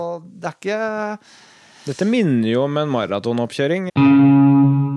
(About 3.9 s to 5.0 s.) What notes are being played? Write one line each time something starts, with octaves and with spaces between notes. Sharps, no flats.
C#3